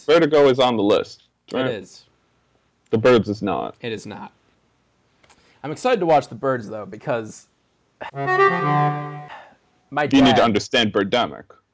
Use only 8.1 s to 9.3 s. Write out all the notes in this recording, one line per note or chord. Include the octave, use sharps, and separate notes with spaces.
C#3
F#4
G4
F3
D3